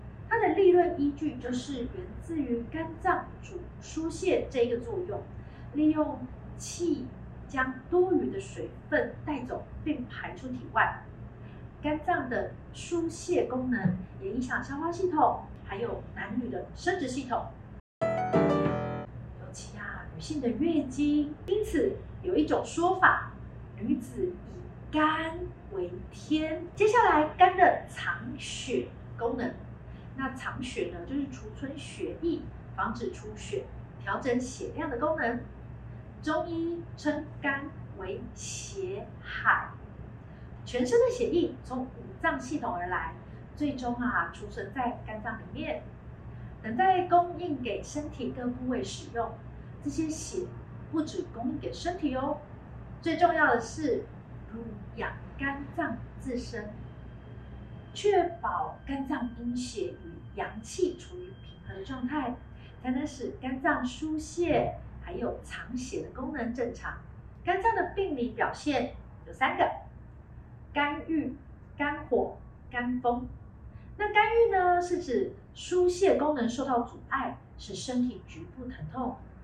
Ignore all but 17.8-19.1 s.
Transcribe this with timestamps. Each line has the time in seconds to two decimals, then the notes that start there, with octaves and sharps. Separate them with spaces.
18.01 E1 E5
18.17 F#5
18.33 E2 D3 G3 A#3 E5
18.49 D5
18.65 E1